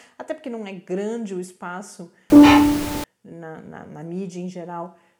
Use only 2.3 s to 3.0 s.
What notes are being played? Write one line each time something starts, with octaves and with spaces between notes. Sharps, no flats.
D4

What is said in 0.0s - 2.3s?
até porque não é grande o espaço